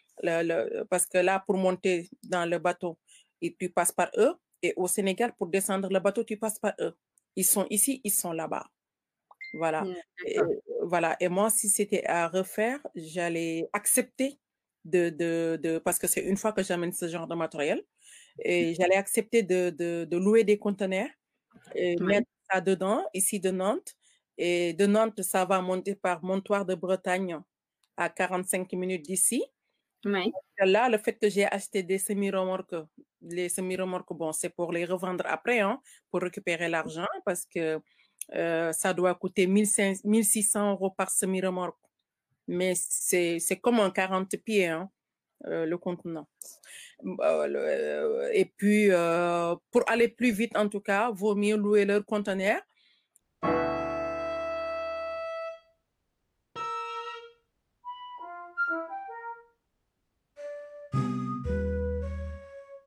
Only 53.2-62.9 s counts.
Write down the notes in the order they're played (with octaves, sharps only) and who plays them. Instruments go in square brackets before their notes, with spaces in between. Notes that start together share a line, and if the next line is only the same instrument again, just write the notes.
[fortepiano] D2 B2 E3 [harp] B4 C#6 [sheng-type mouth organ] E5
[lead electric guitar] A#4 [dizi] E6
[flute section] B5
F4
F6
E4
G5
A#4
[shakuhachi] D5
[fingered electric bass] C3 G3 B3 [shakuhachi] D#6
[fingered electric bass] D#2 G3 [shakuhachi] B4
[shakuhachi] C#5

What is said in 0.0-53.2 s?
le, parce que là, pour monter dans le bateau, et tu passes par eux. Et au Sénégal, pour descendre le bateau, tu passes par eux. Ils sont ici, ils sont là-bas. Voilà. Et, voilà. Et moi, si c'était à refaire, j'allais accepter de, de, de, parce que c'est une fois que j'amène ce genre de matériel, et j'allais accepter de, de, de louer des conteneurs et mettre ça dedans, ici de Nantes. Et de Nantes, ça va monter par Montoire de Bretagne à 45 minutes d'ici. Oui. Là, le fait que j'ai acheté des semi-remorques, les semi-remorques, bon, c'est pour les revendre après, hein, pour récupérer l'argent, parce que euh, ça doit coûter 1600 euros par semi-remorque. Mais c'est comme un 40 pieds, hein, euh, le contenant. Euh, et puis, pour aller plus vite, en tout cas, vaut mieux louer leur conteneur.